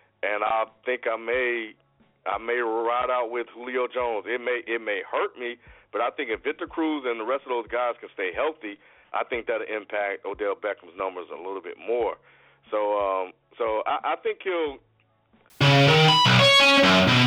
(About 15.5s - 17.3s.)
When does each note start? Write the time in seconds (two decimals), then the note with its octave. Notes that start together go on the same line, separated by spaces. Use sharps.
15.61 C#3
15.88 D#3
16.09 B5
16.25 B1
16.39 C#5
16.60 C#4
16.83 F#2
17.07 B2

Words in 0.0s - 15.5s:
and I think I may I may ride out with Julio Jones. It may it may hurt me, but I think if Victor Cruz and the rest of those guys can stay healthy, I think that'll impact Odell Beckham's numbers a little bit more. So um so I, I think he'll